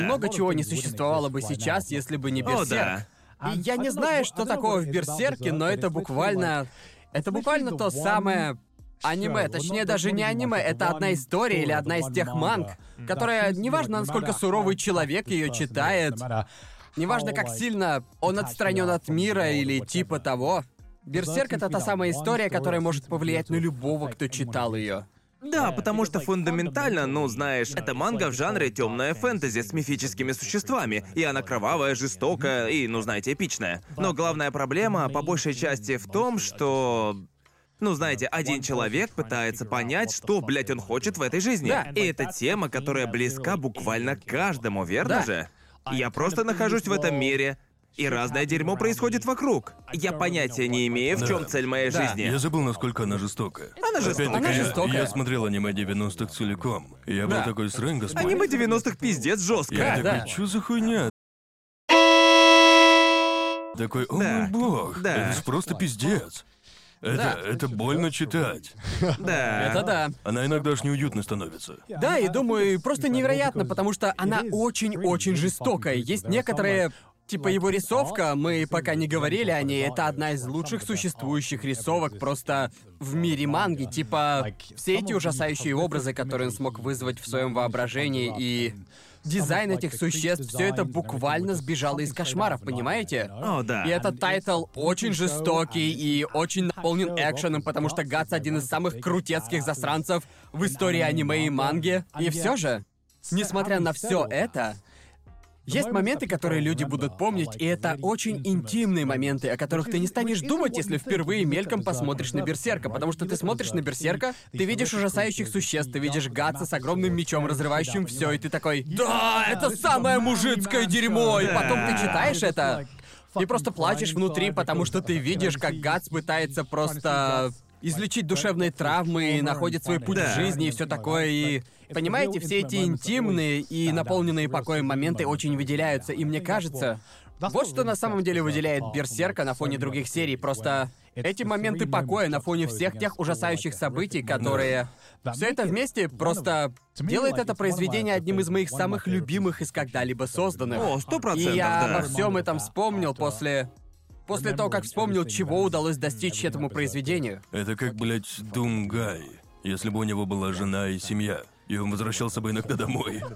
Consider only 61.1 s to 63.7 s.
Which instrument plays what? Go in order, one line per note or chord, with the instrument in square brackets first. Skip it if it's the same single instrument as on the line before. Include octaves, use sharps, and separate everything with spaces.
[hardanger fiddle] E4 C#5